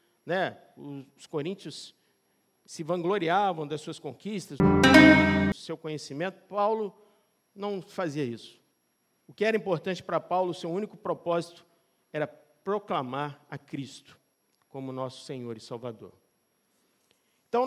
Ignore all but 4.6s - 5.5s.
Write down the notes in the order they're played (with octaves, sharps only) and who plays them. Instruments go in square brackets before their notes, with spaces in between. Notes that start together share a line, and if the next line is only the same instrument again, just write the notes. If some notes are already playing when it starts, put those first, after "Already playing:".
Already playing: [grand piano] F2 D3 G3
[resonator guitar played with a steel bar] C4
D#4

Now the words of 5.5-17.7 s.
do seu conhecimento. Paulo não fazia isso. O que era importante para Paulo, seu único propósito, era proclamar a Cristo como nosso Senhor e Salvador. Então